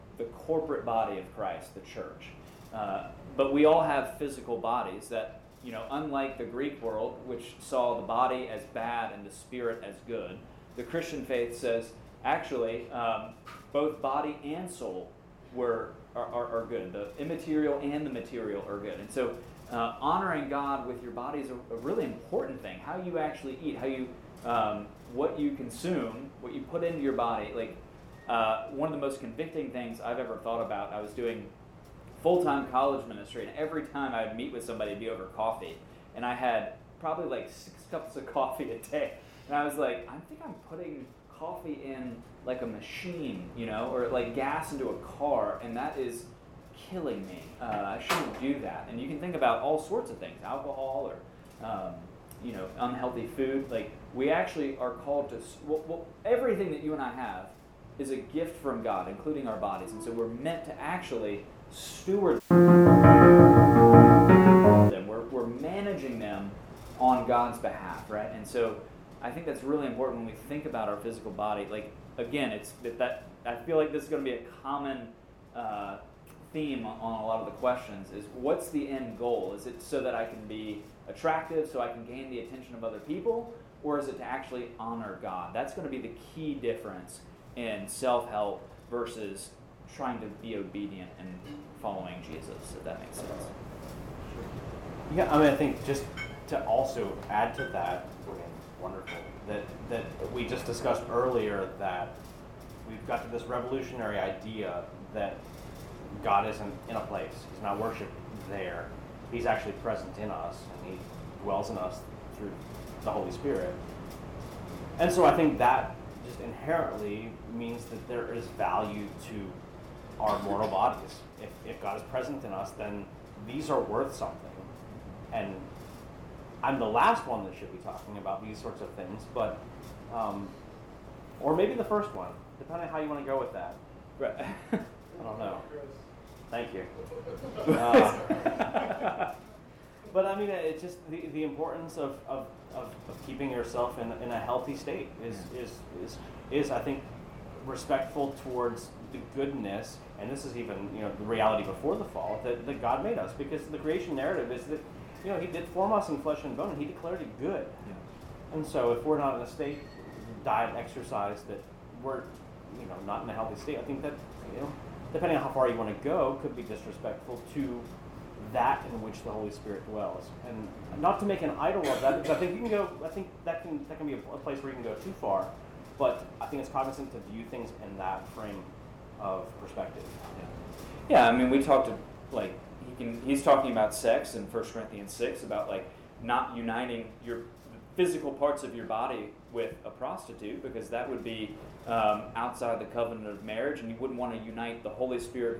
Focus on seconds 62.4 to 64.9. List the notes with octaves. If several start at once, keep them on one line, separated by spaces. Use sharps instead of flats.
F3
F3
A#1
A#1
F3
A#1
A#1
A#2
A#1
A#1
F#3
F#3
G#2